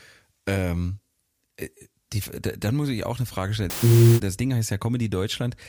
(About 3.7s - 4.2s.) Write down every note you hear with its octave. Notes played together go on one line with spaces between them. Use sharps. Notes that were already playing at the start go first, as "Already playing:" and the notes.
A#2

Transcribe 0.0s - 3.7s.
Ähm, äh, die, dann muss ich auch eine Frage stellen.